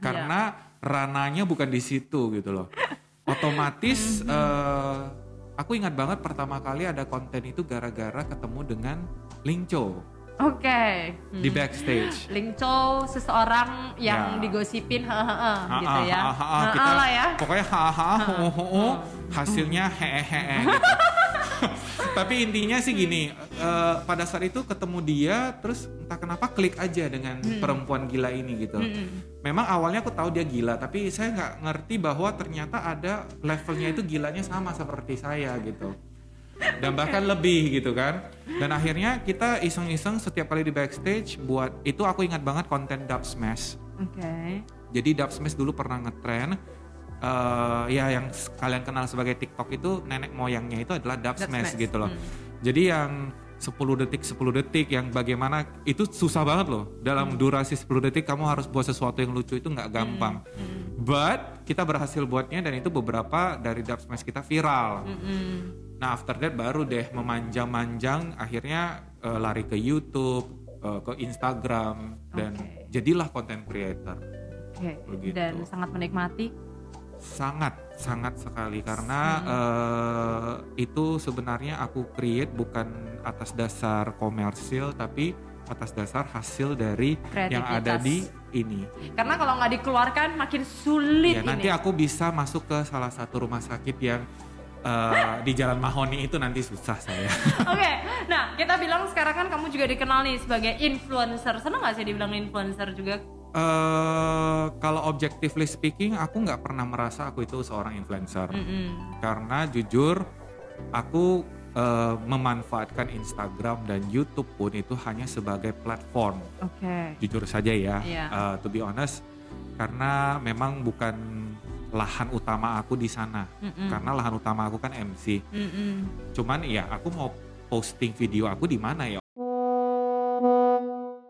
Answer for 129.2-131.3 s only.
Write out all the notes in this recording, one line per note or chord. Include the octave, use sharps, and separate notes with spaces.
B3
B3